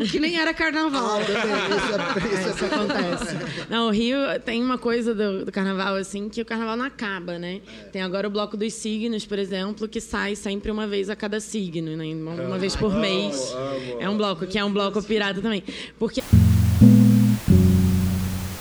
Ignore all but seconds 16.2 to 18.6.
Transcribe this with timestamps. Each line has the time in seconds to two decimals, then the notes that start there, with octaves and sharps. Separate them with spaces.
16.33 F2 A2
16.81 A#2 G#3 B3
17.48 E1 F#2 F#3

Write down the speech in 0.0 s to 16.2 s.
que nem era carnaval. Ah, isso é, isso é Isso acontece. Não, o Rio tem uma coisa do, do carnaval, assim, que o carnaval não acaba, né? Tem agora o bloco dos signos, por exemplo, que sai sempre uma vez a cada signo, né? Uma, uma vez por amo, mês. É um bloco, que é um bloco pirata também. Porque